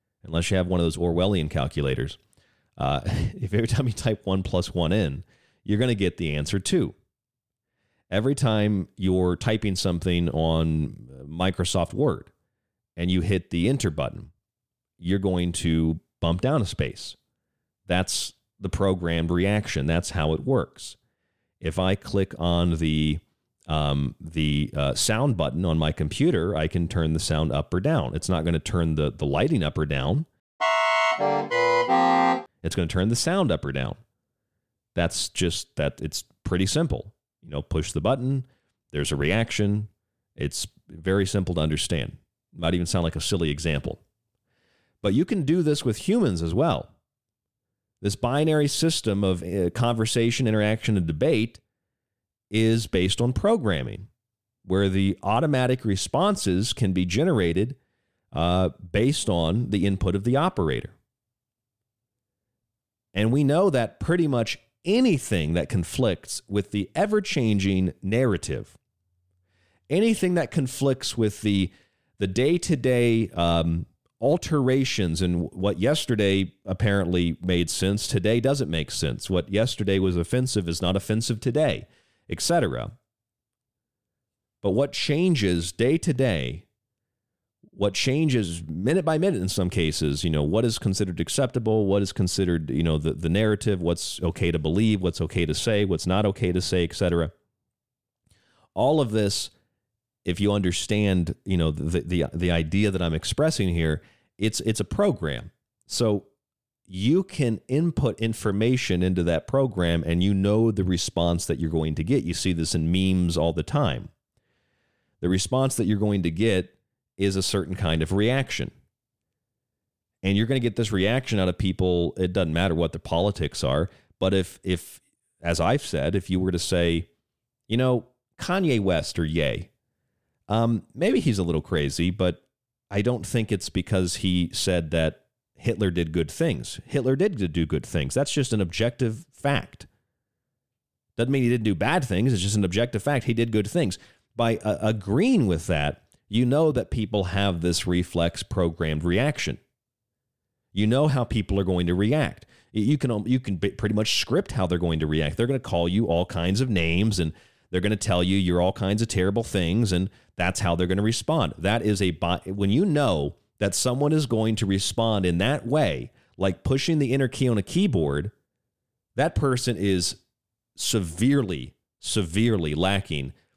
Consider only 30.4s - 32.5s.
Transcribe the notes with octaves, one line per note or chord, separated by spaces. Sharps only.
E5 F#5 A#5 C6 C#6
D3 G3 A#3
A#2 B4 B5 C6
F3 A#3 C4 G4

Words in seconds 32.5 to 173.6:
It's going to turn the sound up or down. That's just that. It's pretty simple. You know, push the button. There's a reaction. It's very simple to understand. Might even sound like a silly example. But you can do this with humans as well. This binary system of uh, conversation, interaction, and debate is based on programming, where the automatic responses can be generated uh, based on the input of the operator. And we know that pretty much anything that conflicts with the ever changing narrative anything that conflicts with the the day to day alterations and what yesterday apparently made sense today doesn't make sense. What yesterday was offensive is not offensive today, etc. But what changes day to day, what changes minute by minute in some cases, you know, what is considered acceptable, what is considered, you know, the, the narrative, what's okay to believe, what's okay to say, what's not okay to say, etc. All of this if you understand, you know, the, the the idea that I'm expressing here, it's it's a program. So you can input information into that program and you know the response that you're going to get. You see this in memes all the time. The response that you're going to get is a certain kind of reaction. And you're going to get this reaction out of people. It doesn't matter what the politics are. But if, if, as I've said, if you were to say, you know, Kanye West or Ye, um, maybe he's a little crazy, but I don't think it's because he said that Hitler did good things. Hitler did do good things. That's just an objective fact. Doesn't mean he didn't do bad things. It's just an objective fact. He did good things. By uh, agreeing with that, you know that people have this reflex programmed reaction. You know how people are going to react. You can you can pretty much script how they're going to react. They're going to call you all kinds of names and they're going to tell you you're all kinds of terrible things and that's how they're going to respond. That is a when you know that someone is going to respond in that way, like pushing the enter key on a keyboard, that person is severely, severely lacking